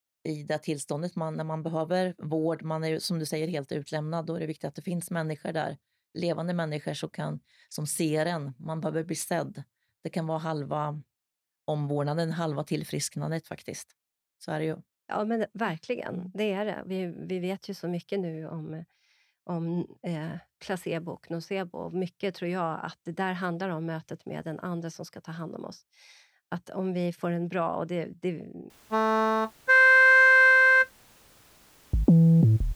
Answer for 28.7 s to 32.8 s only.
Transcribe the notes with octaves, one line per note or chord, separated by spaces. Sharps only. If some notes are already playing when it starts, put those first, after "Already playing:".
A3
C5
G#1
E3
A2
D#1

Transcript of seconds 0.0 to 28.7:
i det tillståndet. Man, när man behöver vård, man är som du säger helt utlämnad, då är det viktigt att det finns människor där, levande människor som, kan, som ser en. Man behöver bli sedd. Det kan vara halva omvårdnaden, halva tillfrisknandet faktiskt. Så är det ju. Ja, men verkligen. Det är det. Vi, vi vet ju så mycket nu om, om eh, placebo och nocebo. Mycket tror jag att det där handlar om mötet med den andra som ska ta hand om oss. Att om vi får en bra, och det, det,